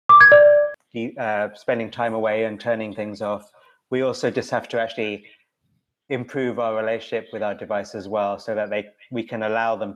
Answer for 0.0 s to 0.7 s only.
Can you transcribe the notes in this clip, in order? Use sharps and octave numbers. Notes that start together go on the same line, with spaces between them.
D6
G#6
D5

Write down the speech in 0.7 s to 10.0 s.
uh, spending time away and turning things off. We also just have to actually improve our relationship with our device as well, so that they we can allow them